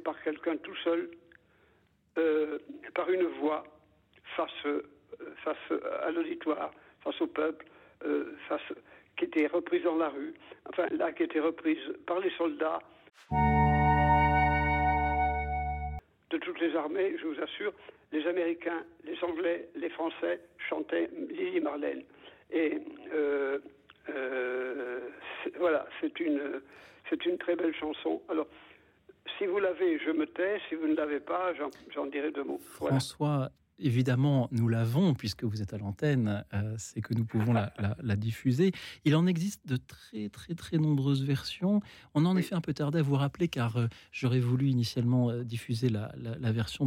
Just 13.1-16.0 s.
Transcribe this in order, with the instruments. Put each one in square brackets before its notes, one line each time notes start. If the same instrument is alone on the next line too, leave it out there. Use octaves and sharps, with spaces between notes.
[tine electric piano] D2 [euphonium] D3 [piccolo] F#5 [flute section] A#5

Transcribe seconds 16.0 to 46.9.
de toutes les armées, je vous assure, les Américains, les Anglais, les Français chantaient Lily Marlène. Et euh, voilà, c'est une, c'est une très belle chanson. Alors, si vous l'avez, je me tais. Si vous ne l'avez pas, j'en dirai deux mots. François, évidemment, nous l'avons, puisque vous êtes à l'antenne, euh, c'est que nous pouvons la, diffuser. Il en existe de très, très, très nombreuses versions. On en est fait un peu tardé à vous rappeler, car euh, j'aurais voulu initialement diffuser la, version